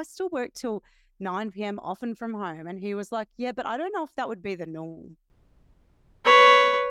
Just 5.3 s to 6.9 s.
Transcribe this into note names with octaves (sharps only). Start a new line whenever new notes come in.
B4 C#5